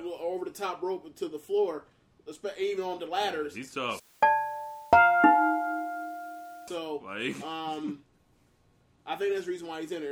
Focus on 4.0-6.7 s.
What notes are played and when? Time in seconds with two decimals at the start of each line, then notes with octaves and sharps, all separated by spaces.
4.22 D5 A5
4.93 F5 A#5
5.24 D#4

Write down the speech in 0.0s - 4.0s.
the, over the top rope to the floor, even on the ladders. He's tough.